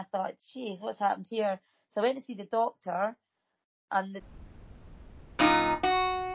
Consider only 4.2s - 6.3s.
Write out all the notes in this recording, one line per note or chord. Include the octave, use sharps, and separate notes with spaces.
F#2 A#2 D#4
F#4